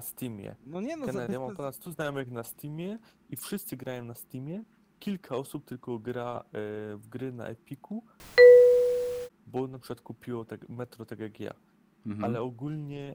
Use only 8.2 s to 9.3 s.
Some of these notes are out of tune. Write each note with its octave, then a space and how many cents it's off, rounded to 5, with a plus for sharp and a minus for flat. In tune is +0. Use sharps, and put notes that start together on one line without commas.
B4 -10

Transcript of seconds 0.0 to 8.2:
Steamie. No nie no, Kennedy, ja bez- mam ponad 100 znajomych na Steamie i wszyscy grają na Steamie. Kilka osób tylko gra e, w gry na Epiku,